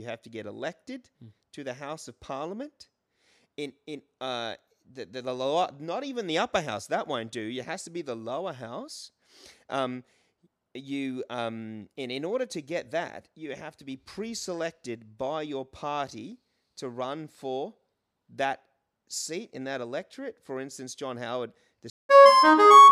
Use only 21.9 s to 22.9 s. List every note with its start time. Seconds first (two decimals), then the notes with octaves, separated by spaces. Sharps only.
22.10 C#5
22.25 C6
22.43 D#4
22.58 G#4
22.70 C#6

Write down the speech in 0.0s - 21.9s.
have to get elected to the House of Parliament. In in uh the, the, the lower, not even the upper house, that won't do. It has to be the lower house. Um, you um, and in order to get that, you have to be pre-selected by your party to run for that seat in that electorate. For instance, John Howard, the